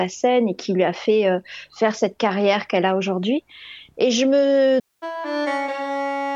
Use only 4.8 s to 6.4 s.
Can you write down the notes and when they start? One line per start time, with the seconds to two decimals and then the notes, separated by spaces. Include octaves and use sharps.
5.02 E4
5.24 D4
5.46 C#4
5.68 C#4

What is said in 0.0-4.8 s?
la scène et qui lui a fait faire cette carrière qu'elle a aujourd'hui. Et je me